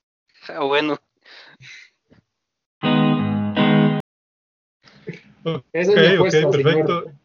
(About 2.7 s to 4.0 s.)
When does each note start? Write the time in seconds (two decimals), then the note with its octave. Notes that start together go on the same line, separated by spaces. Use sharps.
2.83 D#3 G#3 B3 D#4
3.19 G#2
3.57 D#3 G#3 B3 D#4